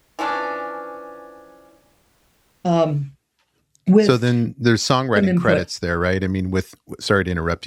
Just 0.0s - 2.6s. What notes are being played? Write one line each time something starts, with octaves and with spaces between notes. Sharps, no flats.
E3 F3 C#4 D4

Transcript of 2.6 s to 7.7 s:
um, so then there's songwriting credits there, right? I mean, with sorry to interrupt